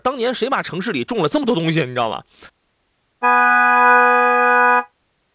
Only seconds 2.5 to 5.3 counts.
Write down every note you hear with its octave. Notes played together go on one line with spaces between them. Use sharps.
B3 B4 G#5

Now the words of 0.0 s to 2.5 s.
当年谁把城市里种了这么多东西，你知道吗？